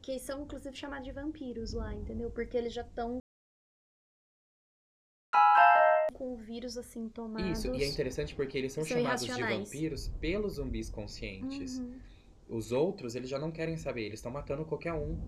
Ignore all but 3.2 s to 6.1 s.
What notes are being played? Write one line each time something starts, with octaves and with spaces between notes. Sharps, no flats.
G#5 B5 E6 F6
F5 A5 A#5 C6 E6 G6
D#5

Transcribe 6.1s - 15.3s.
com o vírus assintomados. Isso, e é interessante porque eles são, São chamados de vampiros pelos zumbis conscientes. Uhum. Os outros, eles já não querem saber, eles estão matando qualquer um.